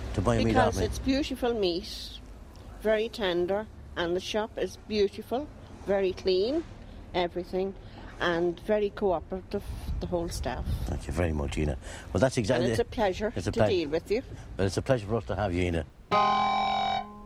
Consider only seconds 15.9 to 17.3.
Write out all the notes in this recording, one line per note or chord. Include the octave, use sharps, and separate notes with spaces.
G#3 F#5 G5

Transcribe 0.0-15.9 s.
to buy a meat off me? because it's beautiful meat, very tender, and the shop is beautiful, very clean, everything, and very cooperative, the whole staff. Thank you very much, Ina. Well, that's exactly. And exactly. it's a pleasure It's a to ple- deal with you. Well, it's a pleasure for us to have you, Ina.